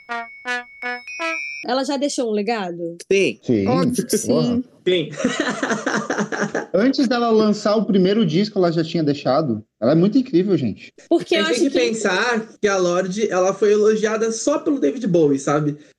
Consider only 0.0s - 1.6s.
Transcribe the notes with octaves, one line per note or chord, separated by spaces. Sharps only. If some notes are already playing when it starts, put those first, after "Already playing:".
Already playing: C#7
A#3
B3
B3 C#7
D#7
E4 D#7
D7